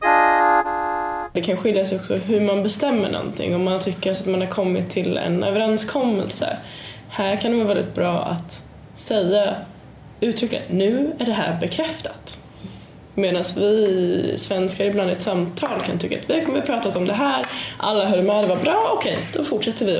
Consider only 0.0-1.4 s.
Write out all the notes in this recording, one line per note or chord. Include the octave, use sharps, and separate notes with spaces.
D4 F4 G#4 D#5 D#6
D4 F4 G#4